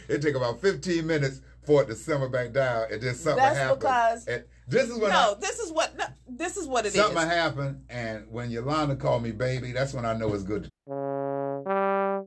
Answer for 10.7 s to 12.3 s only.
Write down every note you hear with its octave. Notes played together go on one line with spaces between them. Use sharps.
C#3
G3